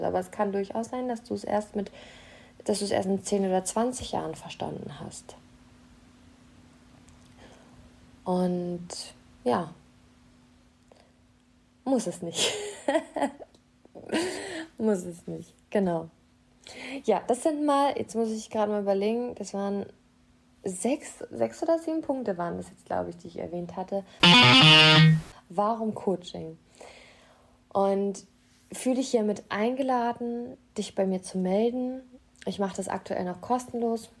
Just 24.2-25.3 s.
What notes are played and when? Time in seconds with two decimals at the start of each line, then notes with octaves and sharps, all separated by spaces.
24.24 F3
24.33 B3
24.43 B2
24.52 C4
24.62 D#3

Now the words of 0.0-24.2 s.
Aber es kann durchaus sein, dass du es erst mit, dass du es erst in 10 oder 20 Jahren verstanden hast. Und ja, muss es nicht. muss es nicht. Genau. Ja, das sind mal, jetzt muss ich gerade mal überlegen, das waren sechs, sechs oder sieben Punkte waren das jetzt, glaube ich, die ich erwähnt hatte.